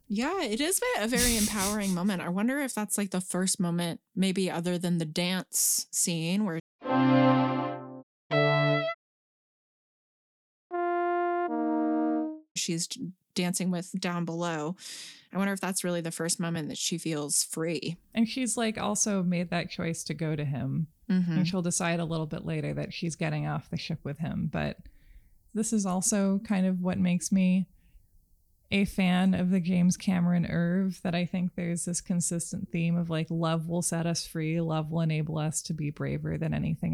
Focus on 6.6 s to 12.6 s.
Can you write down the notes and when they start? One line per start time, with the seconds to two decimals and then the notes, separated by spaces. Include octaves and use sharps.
6.84 C3 C4 D4 F4
8.31 D3 E5
10.73 F4
11.49 A#3 D#4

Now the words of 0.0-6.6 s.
Yeah, it is a very empowering moment. I wonder if that's like the first moment, maybe other than the dance scene where